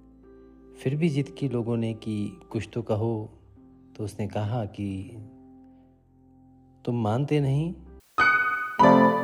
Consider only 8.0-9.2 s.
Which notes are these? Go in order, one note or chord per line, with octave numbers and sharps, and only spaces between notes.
D#6 F#6 C#7
C3 F3 A3 D5 B5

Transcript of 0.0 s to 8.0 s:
फिर भी जिद की लोगों ने कि कुछ तो कहो तो उसने कहा कि, तुम मानते नहीं